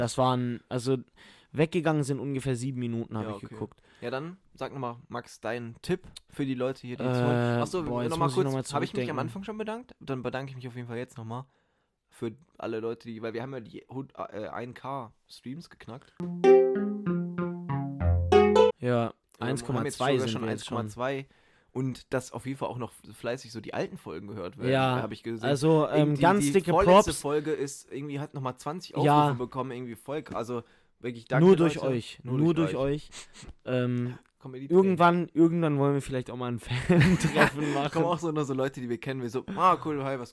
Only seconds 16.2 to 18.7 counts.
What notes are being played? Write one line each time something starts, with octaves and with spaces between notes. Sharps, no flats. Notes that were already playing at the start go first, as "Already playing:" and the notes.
Already playing: F3
C4 G4
G#3
F3
F3
C#3
F2
G#3 F#4 G#4
A4 B4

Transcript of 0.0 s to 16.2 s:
Das waren, also weggegangen sind ungefähr sieben Minuten, habe Ja, ich okay. geguckt. Ja, dann sag nochmal, Max, deinen Tipp für die Leute hier, die jetzt Äh, hören. Achso, nochmal ich noch kurz. Habe ich mich am. Anfang schon bedankt? Dann bedanke ich mich auf jeden Fall jetzt nochmal für alle Leute, die, weil wir haben ja die hund- äh, 1K Streams geknackt.